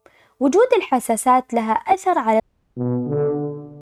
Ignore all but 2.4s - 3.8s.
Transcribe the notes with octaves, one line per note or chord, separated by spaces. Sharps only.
B2
D3